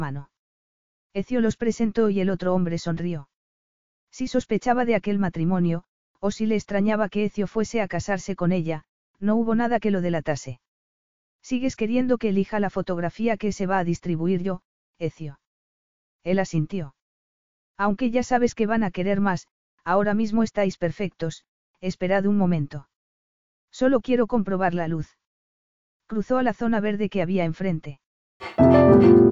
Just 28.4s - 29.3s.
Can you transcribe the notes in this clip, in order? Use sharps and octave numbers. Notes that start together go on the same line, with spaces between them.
F2 C3 F3 E5
D5
A2 G3 B3 G4
F4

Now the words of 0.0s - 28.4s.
mano. Ecio los presentó y el otro hombre sonrió. Si sospechaba de aquel matrimonio, o si le extrañaba que Ecio fuese a casarse con ella, no hubo nada que lo delatase. ¿Sigues queriendo que elija la fotografía que se va a distribuir yo, Ecio? Él asintió. Aunque ya sabes que van a querer más, ahora mismo estáis perfectos, esperad un momento. Solo quiero comprobar la luz. Cruzó a la zona verde que había enfrente.